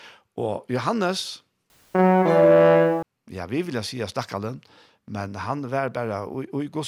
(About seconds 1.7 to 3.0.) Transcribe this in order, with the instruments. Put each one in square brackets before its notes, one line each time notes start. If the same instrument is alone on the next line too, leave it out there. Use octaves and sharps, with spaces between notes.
[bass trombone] F#3
[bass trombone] E3 [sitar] F4 D5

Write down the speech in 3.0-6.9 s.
ja, vi vil si stakkalen, men han var bare, og, og i